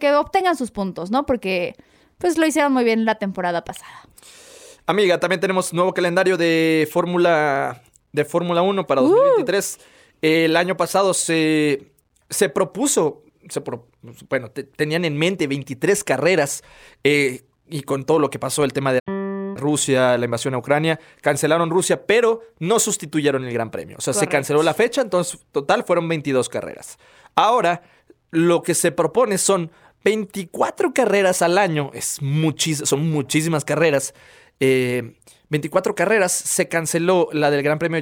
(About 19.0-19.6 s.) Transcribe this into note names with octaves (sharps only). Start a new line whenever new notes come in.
G3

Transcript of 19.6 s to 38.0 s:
Rusia, la invasión a Ucrania, cancelaron Rusia, pero no sustituyeron el Gran Premio. O sea, se canceló la fecha, entonces total fueron 22 carreras. Ahora, lo que se propone son 24 carreras al año, es muchis- son muchísimas carreras. Eh, 24 carreras, se canceló la del Gran Premio de